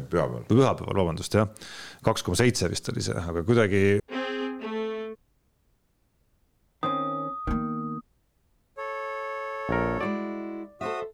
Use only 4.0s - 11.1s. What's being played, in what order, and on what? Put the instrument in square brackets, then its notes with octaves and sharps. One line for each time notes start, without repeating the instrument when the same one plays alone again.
[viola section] C4 G#4
A3
[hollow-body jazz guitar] D#3 C4 C#4 [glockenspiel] D#6
[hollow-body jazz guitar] D#3 [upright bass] A#3 B3
[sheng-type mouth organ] A4 C#5
[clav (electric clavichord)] A#1 A#4
[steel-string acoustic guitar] G#3 E4 F#4 [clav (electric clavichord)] D5
[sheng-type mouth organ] F#4 D#6 [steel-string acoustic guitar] A4 C5 E5